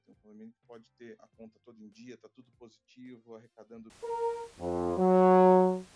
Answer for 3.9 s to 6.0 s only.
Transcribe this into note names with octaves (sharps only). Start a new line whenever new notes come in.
A#4
F2
F#3